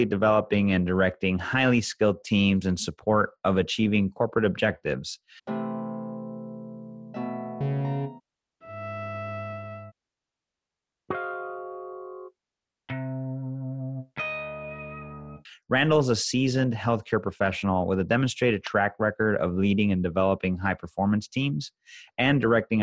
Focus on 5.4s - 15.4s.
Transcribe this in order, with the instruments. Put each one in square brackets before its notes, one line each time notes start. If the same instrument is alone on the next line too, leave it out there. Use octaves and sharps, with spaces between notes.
[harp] C3 E3 A3
B2 A3 E5
[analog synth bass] C#3
[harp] A#5
[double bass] G#2 [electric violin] E5
[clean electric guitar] F#4 G#4 C5 D#5 F5
[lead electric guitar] C3
D2 D#5